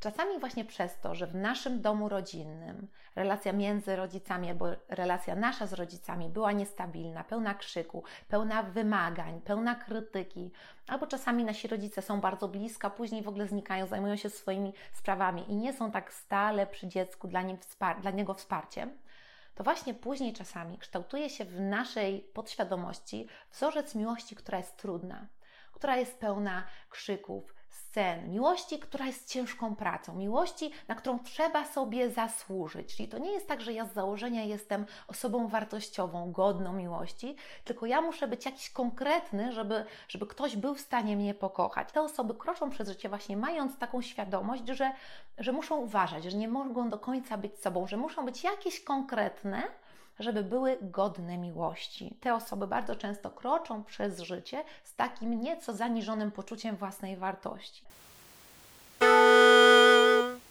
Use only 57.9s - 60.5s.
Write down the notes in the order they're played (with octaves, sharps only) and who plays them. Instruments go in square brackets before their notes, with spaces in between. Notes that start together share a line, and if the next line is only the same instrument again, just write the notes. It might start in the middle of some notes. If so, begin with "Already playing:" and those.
[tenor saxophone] B3 [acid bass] A4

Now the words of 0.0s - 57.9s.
Czasami właśnie przez to, że w naszym domu rodzinnym relacja między rodzicami albo relacja nasza z rodzicami była niestabilna, pełna krzyku, pełna wymagań, pełna krytyki, albo czasami nasi rodzice są bardzo blisko, później w ogóle znikają, zajmują się swoimi sprawami i nie są tak stale przy dziecku dla, nim wspar- dla niego wsparciem to właśnie później czasami kształtuje się w naszej podświadomości wzorzec miłości, która jest trudna, która jest pełna krzyków, scen, miłości, która jest ciężką pracą, miłości, na którą trzeba sobie zasłużyć. Czyli to nie jest tak, że ja z założenia jestem osobą wartościową, godną miłości, tylko ja muszę być jakiś konkretny, żeby, żeby ktoś był w stanie mnie pokochać. Te osoby kroczą przez życie właśnie mając taką świadomość, że, że muszą uważać, że nie mogą do końca być sobą, że muszą być jakieś konkretne, żeby były godne miłości. Te osoby bardzo często kroczą przez życie z takim nieco zaniżonym poczuciem własnej wartości.